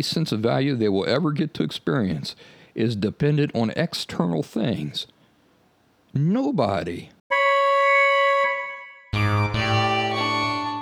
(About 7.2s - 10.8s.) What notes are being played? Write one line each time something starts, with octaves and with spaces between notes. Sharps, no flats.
C#5 B5
G#2 D6
A2 G4 D5
D4 C#6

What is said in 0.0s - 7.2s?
sense of value they will ever get to experience is dependent on external things. Nobody